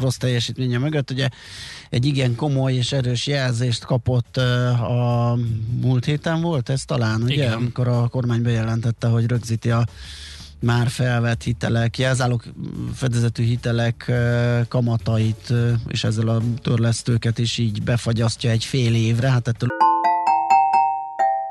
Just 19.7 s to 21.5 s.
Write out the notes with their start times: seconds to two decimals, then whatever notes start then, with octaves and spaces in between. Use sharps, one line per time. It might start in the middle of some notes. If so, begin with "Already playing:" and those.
Already playing: E4 A4 C5
19.81 A5 C6
20.04 F5 A5
20.27 G5 A#5
20.50 G5 A#5
20.73 G5 A#5
21.19 E5 G5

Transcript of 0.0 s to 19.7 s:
rossz teljesítménye mögött. Ugye egy igen komoly és erős jelzést kapott a múlt héten volt ez talán, ugye? Igen. Amikor a kormány bejelentette, hogy rögzíti a már felvett hitelek, jelzálók fedezetű hitelek kamatait, és ezzel a törlesztőket is így befagyasztja egy fél évre. Hát ettől